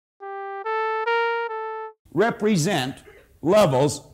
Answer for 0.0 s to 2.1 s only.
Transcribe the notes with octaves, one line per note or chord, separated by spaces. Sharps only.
G4
A4
A#4
A4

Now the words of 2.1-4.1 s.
represent levels